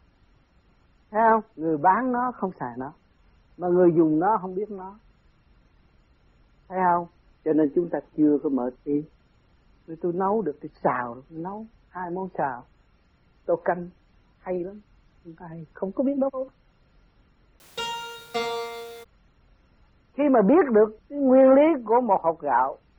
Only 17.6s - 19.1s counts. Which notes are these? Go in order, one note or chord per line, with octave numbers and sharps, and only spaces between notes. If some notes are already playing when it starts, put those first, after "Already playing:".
A#4
A#3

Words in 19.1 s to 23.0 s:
khi mà biết được nguyên lý của một hộp gạo